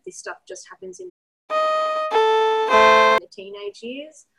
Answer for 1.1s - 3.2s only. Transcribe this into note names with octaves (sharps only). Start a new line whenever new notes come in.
D#5
A4
A3 C5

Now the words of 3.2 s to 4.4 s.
the teenage years.